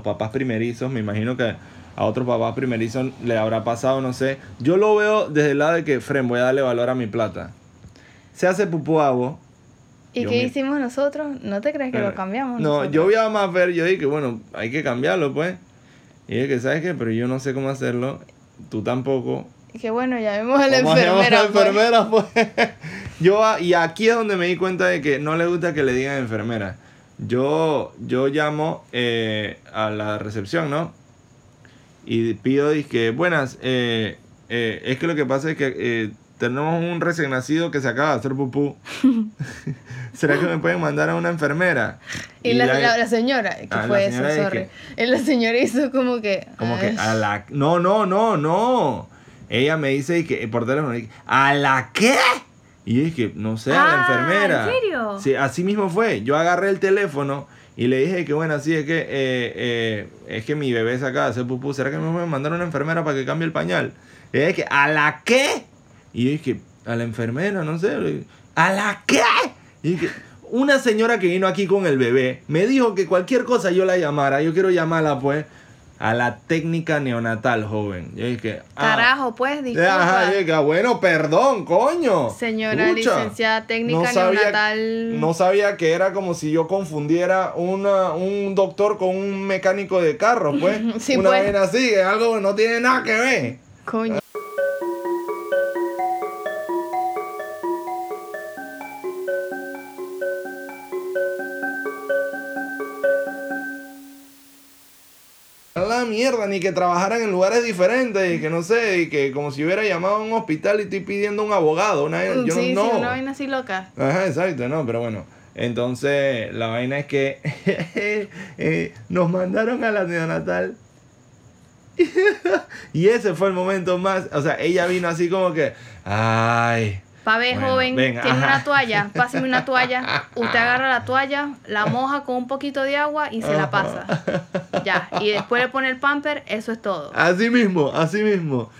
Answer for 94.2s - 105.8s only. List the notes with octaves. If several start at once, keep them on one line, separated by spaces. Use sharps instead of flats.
G#4
C#5
F4
F4
G#4
C#5
F4
F#5
G#4
D#5
F4
F#5
G#4
D#5
F4
F#5
G#4
D#5
C#4
G#5
F#4
C#5
C#4
G#5
F#4
C#5
C#4
G#5
F#4
C#5
C#4
C#4
G#4
C#5
C#4
C#4
G#4
C#5
C#4
C#4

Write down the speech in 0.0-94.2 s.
papás primerizos. Me imagino que a otros papás primerizos le habrá pasado, no sé. Yo lo veo desde el lado de que, Fren, voy a darle valor a mi plata. Se hace pupú Abo. ¿Y qué hicimos nosotros? ¿No te crees que lo cambiamos? No, nosotros? yo vi a Maffer, yo dije, bueno, hay que cambiarlo, pues. Y dije que, ¿sabes qué? Pero yo no sé cómo hacerlo. Tú tampoco. Y que bueno, llamemos a la Vamos a llamar a enfermera. la pues. enfermera, pues. Yo, y aquí es donde me di cuenta de que no le gusta que le digan enfermera. Yo, yo llamo eh, a la recepción, ¿no? Y pido, que buenas, eh, eh, es que lo que pasa es que eh, tenemos un recién nacido que se acaba de hacer pupú. ¿Será que me pueden mandar a una enfermera? Y, la, la- la- la señora, ¿qué Ah, fue eso? Sorry. que- Y la señora hizo como que. Como que a la... No, no, no, no. Ella me dice que por teléfono, y que, ¿a la qué? Y yo dije, no sé, a la Ah, enfermera. ¿en serio? Sí, así mismo fue. Yo agarré el teléfono Y le dije que bueno, así es que, eh, eh, es que mi bebé se acaba de hacer pupú. ¿Será que me voy a mandar a una enfermera para que cambie el pañal? Y es que, ¿a la qué? Y yo dije, a la enfermera, no sé. ¿A la qué? Y dije, una señora que vino aquí con el bebé me dijo que cualquier cosa yo la llamara. Yo quiero llamarla, pues, a la técnica neonatal, joven. Yo dije, ah, Carajo, pues, disculpa. Ajá, yo dije, ah, bueno, perdón, coño. Señora licenciada técnica no sabía, neonatal. No sabía que era como si yo confundiera una, un doctor con un mecánico de carro, pues. Sí, una pues. vaina así, es algo que no tiene nada que ver. Coño.